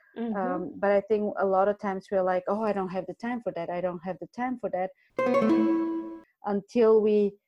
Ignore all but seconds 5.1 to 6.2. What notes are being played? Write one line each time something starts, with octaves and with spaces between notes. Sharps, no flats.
C5
B3
C#5
A3
E4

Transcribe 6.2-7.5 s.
until we